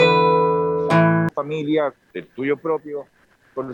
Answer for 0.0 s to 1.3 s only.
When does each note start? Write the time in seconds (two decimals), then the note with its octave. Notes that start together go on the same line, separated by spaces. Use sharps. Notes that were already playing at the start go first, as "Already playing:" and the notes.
Already playing: E2 D3 B4
0.90 A2 E3